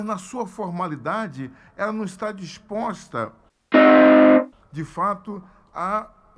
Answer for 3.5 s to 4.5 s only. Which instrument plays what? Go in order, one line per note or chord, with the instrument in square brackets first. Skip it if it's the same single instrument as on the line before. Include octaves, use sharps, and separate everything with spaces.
[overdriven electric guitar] C4 D#4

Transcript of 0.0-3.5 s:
na sua formalidade, ela não está disposta,